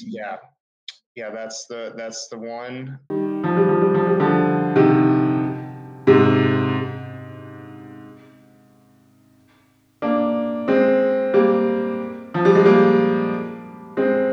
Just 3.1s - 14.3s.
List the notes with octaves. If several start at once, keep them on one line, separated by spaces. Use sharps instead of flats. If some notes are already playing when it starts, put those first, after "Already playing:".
Already playing: D#3 G3
F3
G3
F3
G3
F3
G3
D3 F3
C3 D#3
G#2 C3
A#3 D4
G#3 C4
G3 A#3
F3
G3
G#3
G3 A#3
G#3 C4